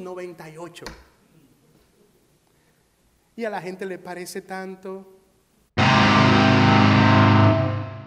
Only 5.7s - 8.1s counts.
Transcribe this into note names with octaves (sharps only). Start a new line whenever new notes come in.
G#2 C3